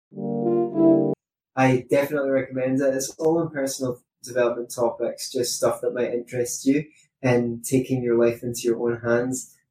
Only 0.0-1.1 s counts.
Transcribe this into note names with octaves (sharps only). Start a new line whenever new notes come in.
D3 G3 A#3
F4
D3 G3 A#3 E4